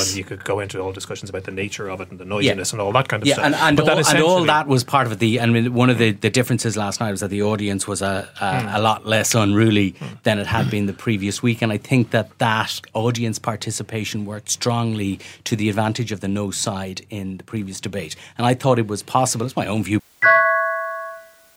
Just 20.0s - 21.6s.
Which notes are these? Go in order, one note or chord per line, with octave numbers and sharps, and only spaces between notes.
E5 C#6 F#6 G#6 B6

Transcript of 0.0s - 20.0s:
know, and you could go into all discussions about the nature of it and the noisiness yeah. and all that kind of yeah, stuff. And, and, all, and all that was part of it. The I mean, one of the, the differences last night was that the audience was a a, mm. a lot less unruly mm. than it had been the previous week, and I think that that audience participation worked strongly to the advantage of the no side in the previous debate. And I thought it was possible. It's my own view.